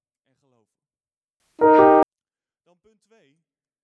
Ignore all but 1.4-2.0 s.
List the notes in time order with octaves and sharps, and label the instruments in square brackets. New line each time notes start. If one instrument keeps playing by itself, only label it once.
[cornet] D#4 [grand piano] A#4
[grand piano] G4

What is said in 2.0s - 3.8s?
Dan punt 2